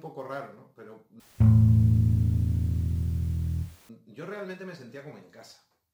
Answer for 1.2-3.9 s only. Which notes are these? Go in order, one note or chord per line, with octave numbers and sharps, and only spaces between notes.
E1 A2